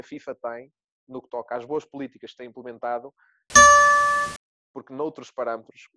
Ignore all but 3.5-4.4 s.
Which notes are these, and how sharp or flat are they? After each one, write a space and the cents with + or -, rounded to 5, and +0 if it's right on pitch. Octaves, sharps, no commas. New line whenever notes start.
D5 -20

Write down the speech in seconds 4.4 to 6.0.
porque noutros parâmetros,